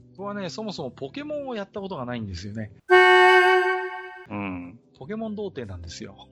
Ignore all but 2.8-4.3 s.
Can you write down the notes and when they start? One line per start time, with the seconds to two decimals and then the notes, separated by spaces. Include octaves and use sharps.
2.89 F#4 A5 G6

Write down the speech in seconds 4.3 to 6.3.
うん。ポケモン童貞なんですよ。